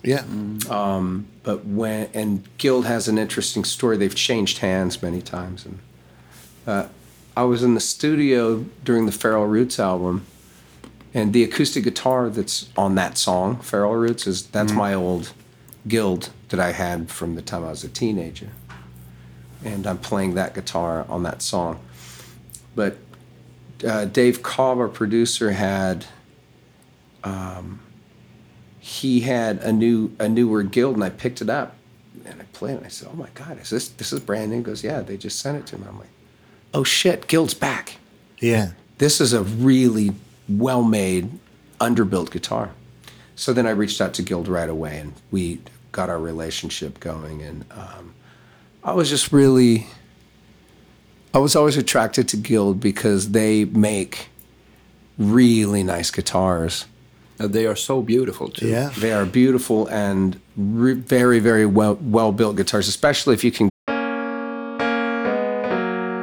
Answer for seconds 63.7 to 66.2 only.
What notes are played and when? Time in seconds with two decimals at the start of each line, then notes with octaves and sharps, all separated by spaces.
63.88 A#3 C#4
64.79 A#3 C#4
65.25 G#3 B3
65.64 B3
65.70 F#3 A#3